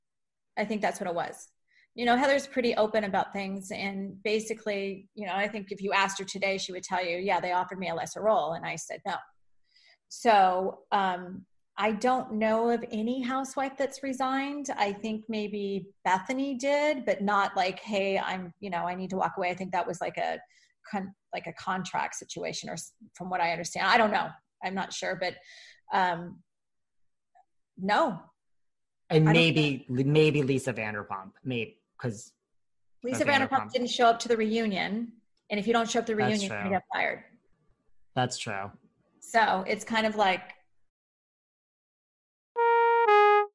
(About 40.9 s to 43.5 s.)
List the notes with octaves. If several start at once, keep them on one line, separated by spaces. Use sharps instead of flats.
A#4
G#4